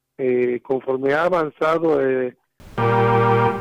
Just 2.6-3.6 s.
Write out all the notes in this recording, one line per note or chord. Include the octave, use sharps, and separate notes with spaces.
A#2 G3